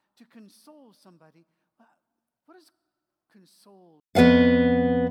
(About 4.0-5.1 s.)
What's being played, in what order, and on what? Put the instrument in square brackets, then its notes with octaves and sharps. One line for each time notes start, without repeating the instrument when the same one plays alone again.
[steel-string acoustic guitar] F2 B3 B4 F5 F#5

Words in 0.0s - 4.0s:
to console somebody, uh, what does console